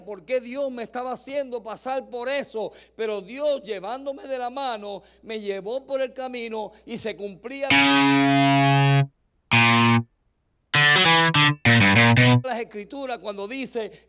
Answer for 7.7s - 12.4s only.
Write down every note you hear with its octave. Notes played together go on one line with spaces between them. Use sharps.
C#3
A#2
D3
F#3
E3
D3
A#2
G2
A#2
B2